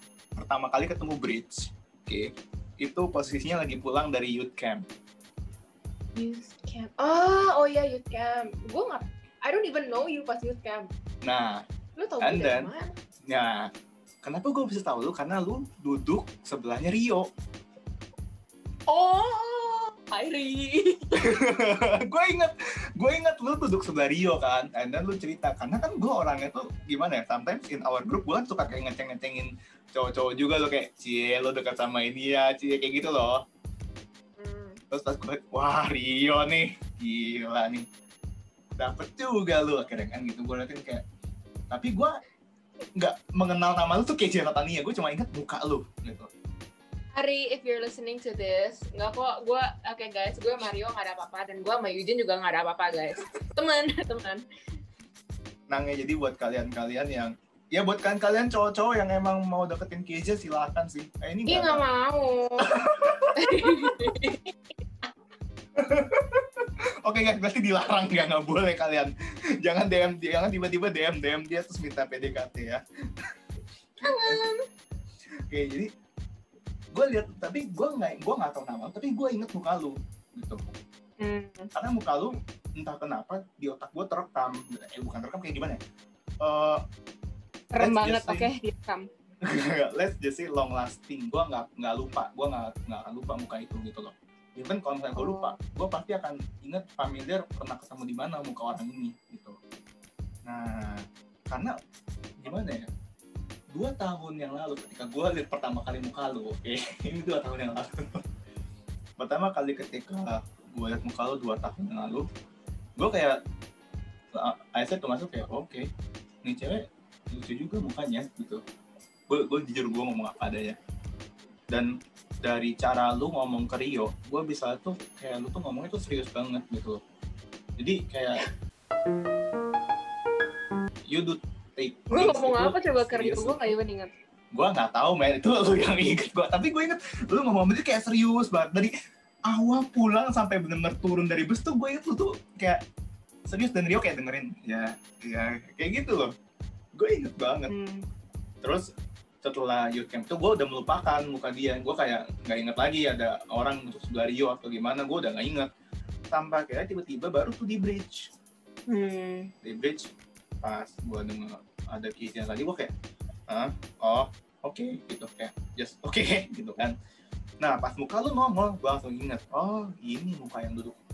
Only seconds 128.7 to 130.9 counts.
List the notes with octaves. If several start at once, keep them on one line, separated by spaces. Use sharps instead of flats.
E5
F3
D#5
A#3
G#5
G#5
A#4
G#6
G3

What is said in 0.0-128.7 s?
pertama kali ketemu bridge, oke, itu posisinya lagi pulang dari youth camp. Youth camp. Ah, oh iya youth camp. Gue nggak. I don't even know you pas youth camp. Nah, Lu tau gue dari mana? ya kenapa gue bisa tahu lu? Karena lu duduk sebelahnya Rio. Oh, Hairi. gue inget gue inget lu duduk sebelah Rio kan and then lu cerita karena kan gue orangnya tuh gimana ya sometimes in our group gue kan suka kayak ngeceng-ngecengin cowok-cowok juga lo kayak cie lo dekat sama ini ya cie kayak gitu loh Hmm. terus pas gue wah Rio nih gila nih dapet juga lu akhirnya kan gitu gue liatin kayak tapi gue nggak mengenal nama lu tuh kayak Cia Natania gue cuma inget muka lu gitu Hari, if you're listening to this, nggak kok, gue, oke guys, gue Mario nggak ada apa-apa, dan gue sama Eugene juga nggak ada apa-apa guys. Teman, teman. nangnya jadi buat kalian-kalian yang ya buat kalian-kalian cowok-cowok yang emang mau deketin Keja silakan sih. Eh, ini Ih nggak mau. Oke guys, berarti dilarang nggak nggak boleh kalian. Jangan DM jangan tiba-tiba DM DM dia terus minta PDKT ya. Oke, jadi gue lihat tapi gue nggak gue nggak tahu nama, tapi gue inget muka lu gitu. Hmm. Karena muka lu entah kenapa di otak gue terekam, eh bukan terekam kayak gimana ya? Eh, Keren banget, oke, direkam. let's just say long lasting gue nggak nggak lupa gue nggak nggak akan lupa muka itu gitu loh even kalau misalnya gue Oh. lupa gue pasti akan inget familiar pernah ketemu di mana muka orang ini gitu nah karena gimana ya dua tahun yang lalu ketika gue lihat pertama kali muka lu oke. Ini dua tahun yang lalu. Pertama kali ketika gue lihat muka lu dua tahun yang lalu gue kayak Aisyah tuh masuk kayak oke nih cewek lucu juga mukanya gitu. Gue gue jujur gue ngomong apa adanya. Dan dari cara lu ngomong ke Rio gue bisa tuh kayak lu tuh ngomongnya tuh serius banget gitu. Jadi kayak